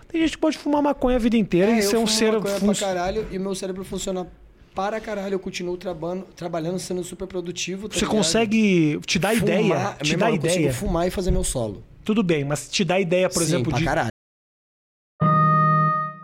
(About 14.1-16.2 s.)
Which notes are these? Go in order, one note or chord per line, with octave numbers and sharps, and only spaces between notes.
D#3 F#3 G3 D#5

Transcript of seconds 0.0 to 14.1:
Tem gente que pode fumar maconha a vida inteira e eu ser um fumo ser. maconha fun- pra caralho e meu cérebro funciona para caralho. Eu continuo trabalhando, trabalhando sendo super produtivo. tá Você ligado? consegue. Te dá Fumar, ideia. Te dá irmão, eu consigo ideia. fumar e fazer meu solo. Tudo bem, mas te dá ideia, por Sim, exemplo, pra de caralho.